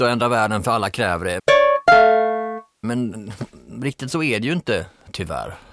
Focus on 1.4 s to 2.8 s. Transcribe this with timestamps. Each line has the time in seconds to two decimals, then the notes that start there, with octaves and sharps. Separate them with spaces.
1.48 C#5 D5
1.88 A3 F5